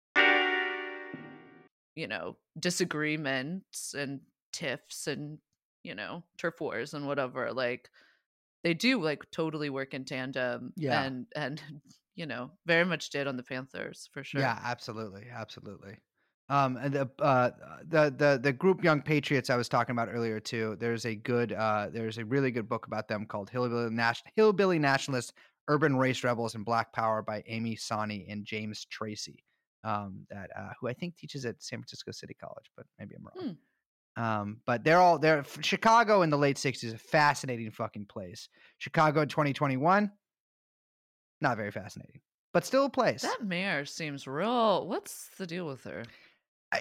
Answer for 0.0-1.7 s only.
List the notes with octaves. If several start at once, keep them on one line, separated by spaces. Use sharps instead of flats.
D4 F#4 G4 A#4 D5